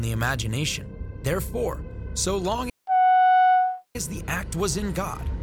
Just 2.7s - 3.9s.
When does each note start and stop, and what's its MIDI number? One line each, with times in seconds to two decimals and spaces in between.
2.90 3.77 78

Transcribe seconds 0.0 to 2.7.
the imagination. Therefore, so long